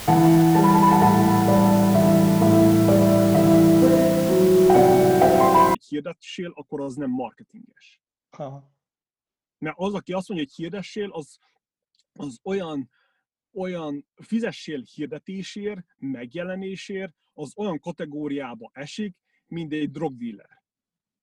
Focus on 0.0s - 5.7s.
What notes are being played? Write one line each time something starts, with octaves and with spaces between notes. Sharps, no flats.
E3 F#5 A5
G3 A5
B5
A5
B5
F#5 A5
A2 F#5 A5
G3 D5 F#5
E3 E5
A2 E5
G3 D5
E3 E5
C4
F#3
G5
C3 D5 F#5
C4 E5 G5
C6
B5